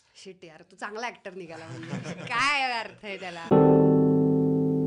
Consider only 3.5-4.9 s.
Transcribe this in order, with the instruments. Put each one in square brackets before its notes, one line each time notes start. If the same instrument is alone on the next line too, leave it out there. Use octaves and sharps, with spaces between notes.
[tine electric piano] D#3 G3 C4 F#4 A4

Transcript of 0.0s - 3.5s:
शिट यार तू चांगला ऍक्टर निघाला म्हणजे. काय अर्थ आहे त्याला?